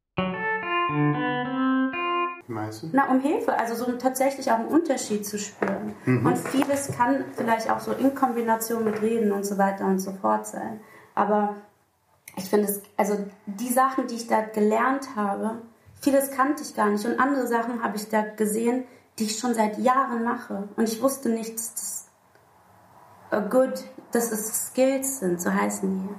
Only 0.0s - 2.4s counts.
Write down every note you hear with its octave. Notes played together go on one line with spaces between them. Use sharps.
F#3
A4
F4
D3
B3
C4
F4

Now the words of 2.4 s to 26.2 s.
Na, um Hilfe, also so tatsächlich auch einen Unterschied zu spüren. Mhm. Und vieles kann vielleicht auch so in Kombination mit Reden und so weiter und so fort sein. Aber ich finde es, also die Sachen, die ich da gelernt habe, vieles kannte ich gar nicht. Und andere Sachen habe ich da gesehen, die ich schon seit Jahren mache. Und ich wusste nicht, dass das good, dass es Skills sind, so heißen die.